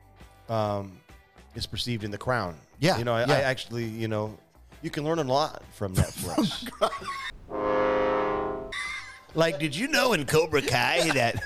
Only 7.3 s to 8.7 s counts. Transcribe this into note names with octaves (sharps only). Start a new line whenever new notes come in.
F2 G#2 C3